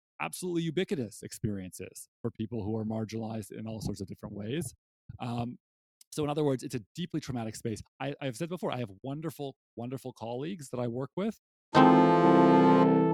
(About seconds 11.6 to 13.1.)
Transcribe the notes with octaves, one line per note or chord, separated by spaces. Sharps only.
G#1 E3 F3 G#3 C4 D#4 A4
C2